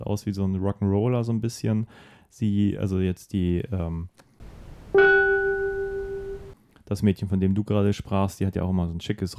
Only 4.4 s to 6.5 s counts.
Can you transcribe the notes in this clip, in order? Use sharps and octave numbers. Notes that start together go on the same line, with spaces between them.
G4 F#6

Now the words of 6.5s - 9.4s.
das Mädchen, von dem du gerade sprachst, die hat ja auch immer so ein schickes